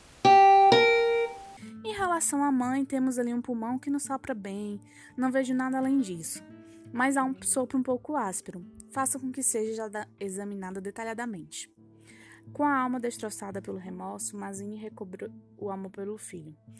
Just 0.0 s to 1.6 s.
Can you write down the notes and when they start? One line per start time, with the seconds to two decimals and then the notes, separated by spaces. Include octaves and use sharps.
0.25 G4
0.72 A#4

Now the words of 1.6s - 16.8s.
Em relação à mãe, temos ali um pulmão que nos sopra bem, não vejo nada além disso. Mas há um sopro um pouco áspero. Faça com que seja examinada detalhadamente. Com a alma destroçada pelo remorso, Mazine recobrou o amor pelo filho,